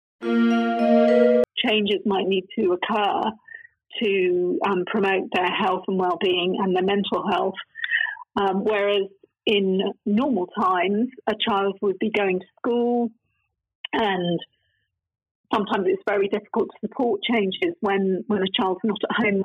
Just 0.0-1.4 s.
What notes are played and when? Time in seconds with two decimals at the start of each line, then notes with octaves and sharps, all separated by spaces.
0.22 A#3 F4
0.51 F5
0.79 A#3 D#5
1.08 B4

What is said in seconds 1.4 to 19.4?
changes might need to occur to um, promote their health and well-being and their mental health um, whereas in normal times, a child would be going to school, and sometimes it's very difficult to support changes when, when a child's not at home the